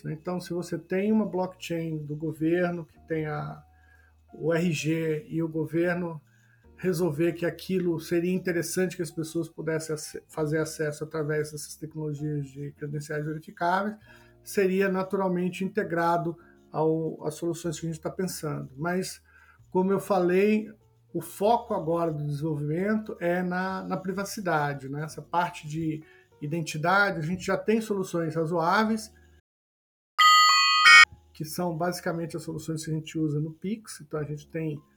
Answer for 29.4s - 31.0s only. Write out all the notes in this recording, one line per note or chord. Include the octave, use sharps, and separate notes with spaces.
D#6 B6 G7
C#6
F6 F#6 A#6 C#7 D#7 G7